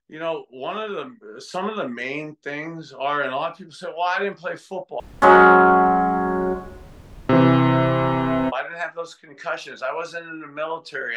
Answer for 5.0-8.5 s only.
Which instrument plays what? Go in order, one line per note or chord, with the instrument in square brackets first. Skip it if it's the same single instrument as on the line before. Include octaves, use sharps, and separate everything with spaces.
[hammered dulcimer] F#3 G#3 C#4
[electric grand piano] C3 E3